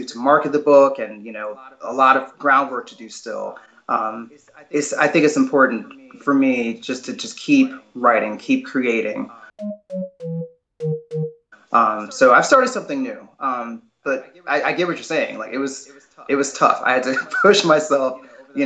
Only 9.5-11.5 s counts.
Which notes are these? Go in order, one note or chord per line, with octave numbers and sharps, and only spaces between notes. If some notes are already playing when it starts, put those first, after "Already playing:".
G#3
F#3
E3
D#3
D#3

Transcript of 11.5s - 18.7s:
Um, so I've started something new, um, but I, I, get what you're saying. Like it was, it was tough. I had to push myself, you